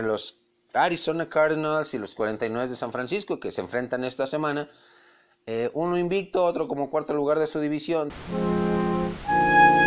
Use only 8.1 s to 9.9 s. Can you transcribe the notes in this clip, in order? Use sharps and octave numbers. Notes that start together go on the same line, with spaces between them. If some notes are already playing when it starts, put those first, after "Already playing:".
F3 G#3 C4
D3 F3 A#3 D#4 G#5